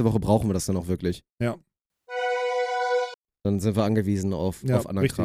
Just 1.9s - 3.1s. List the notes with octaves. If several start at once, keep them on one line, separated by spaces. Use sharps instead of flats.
B4 F#5